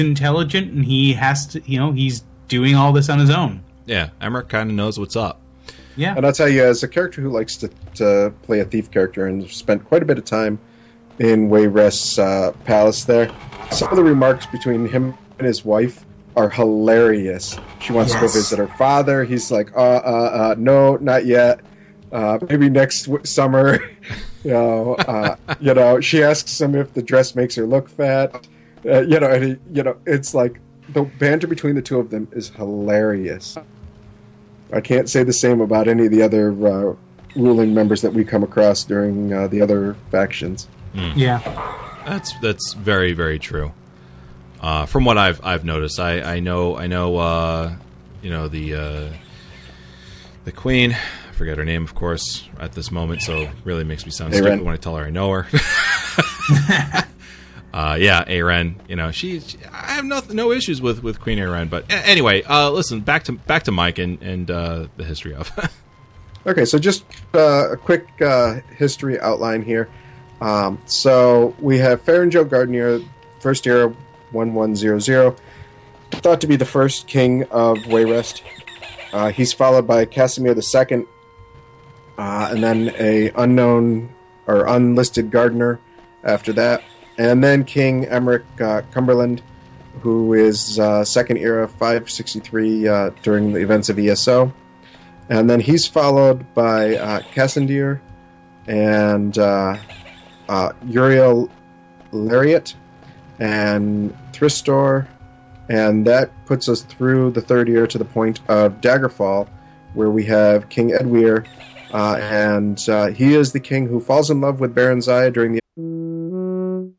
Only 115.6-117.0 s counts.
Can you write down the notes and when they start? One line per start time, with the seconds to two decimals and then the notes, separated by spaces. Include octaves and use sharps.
115.78 E3
116.30 F#3